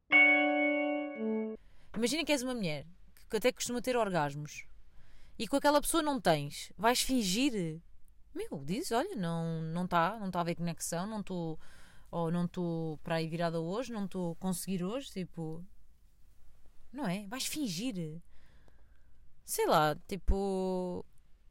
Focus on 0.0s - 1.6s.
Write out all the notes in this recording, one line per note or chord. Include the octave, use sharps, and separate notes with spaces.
D4 C#5 F#5
A3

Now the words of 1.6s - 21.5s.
Imagina que és uma mulher que até costuma ter orgasmos e com aquela pessoa não tens. Vais fingir? Meu, diz, olha, não está, não está não tá a ver conexão, não estou ou não estou para aí virada hoje, não estou a conseguir hoje, tipo. Não é? Vais fingir. Sei lá, tipo.